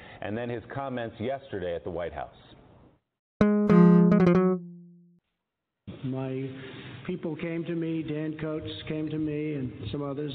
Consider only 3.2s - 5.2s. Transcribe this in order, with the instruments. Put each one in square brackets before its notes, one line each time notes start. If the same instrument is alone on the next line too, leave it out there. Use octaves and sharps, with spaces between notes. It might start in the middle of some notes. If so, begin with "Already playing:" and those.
[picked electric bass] G#3
[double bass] F3 [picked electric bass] G#3
[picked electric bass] G#3
F#3
F3
F#3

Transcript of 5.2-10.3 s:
My people came to me, Dan Coats came to me, and some others.